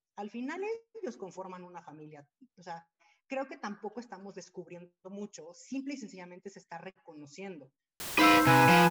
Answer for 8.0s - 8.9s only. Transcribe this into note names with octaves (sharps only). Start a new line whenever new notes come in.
D#4 B4 C5 F5 E6
C3 B4 G#5
F3 E7